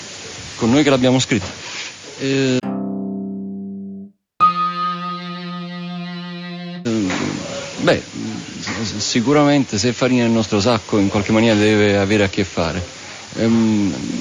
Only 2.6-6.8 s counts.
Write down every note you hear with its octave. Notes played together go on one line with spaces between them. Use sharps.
G2 C3
F3 D#6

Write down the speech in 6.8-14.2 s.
Eh, beh, sicuramente se è farina nel nostro sacco in qualche maniera deve avere a che fare. Ehm,